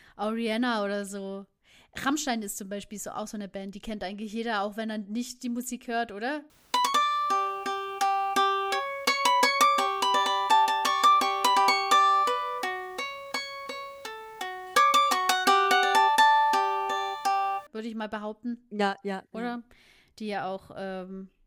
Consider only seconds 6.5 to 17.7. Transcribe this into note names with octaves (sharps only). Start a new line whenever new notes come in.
B5
C#6
D5 D6
G4
G4
G4
G4
C#5
C#5 C#6
B5
C#5 C#6
D6
G4 C#6
B5
D5
B5
G4 A5
A5
D5 C#6
D6
G4 C#6
B5
G4
C#6
D5 D6
B4
F#4
C#5
C#5 C#6
C#5
A4
F#4
C#5 D6
D6
F#4 C#6
F#5
G4 F#5
F#5
D5
A5
D5 A5
G4
D5
G4